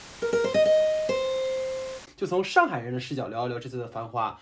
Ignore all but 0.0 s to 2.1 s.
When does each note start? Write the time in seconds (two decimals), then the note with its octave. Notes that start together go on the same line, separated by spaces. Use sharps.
0.22 A#4
0.33 A#4
0.44 C5
0.54 D#5
0.65 D#5
1.09 C5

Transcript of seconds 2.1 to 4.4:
就从上海人的视角聊一聊这次的《繁花》。